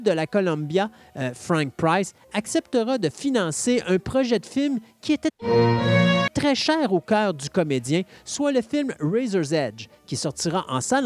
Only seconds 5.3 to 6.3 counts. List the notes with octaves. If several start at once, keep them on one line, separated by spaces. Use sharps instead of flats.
A#2 F3 A#4
A#2 F3 C#5